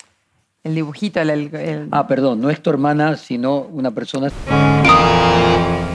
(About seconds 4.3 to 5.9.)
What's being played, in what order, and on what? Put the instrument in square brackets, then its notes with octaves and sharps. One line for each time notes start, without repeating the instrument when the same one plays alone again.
[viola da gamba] G#2 C#4 [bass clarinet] D3
[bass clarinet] F2 [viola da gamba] E3 F3 [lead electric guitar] F4 A#4 [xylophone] D#6 D7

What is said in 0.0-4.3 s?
dibujito. Ah, perdón, no es tu hermana, sino una persona.